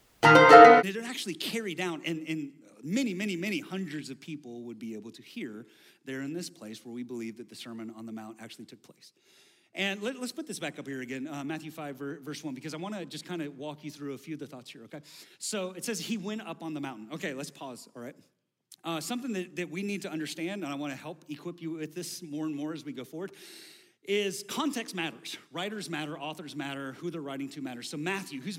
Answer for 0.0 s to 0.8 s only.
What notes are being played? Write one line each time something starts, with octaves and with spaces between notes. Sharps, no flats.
A#2 D#3 A#5
C5
D#4 A4 A#4 F5
B3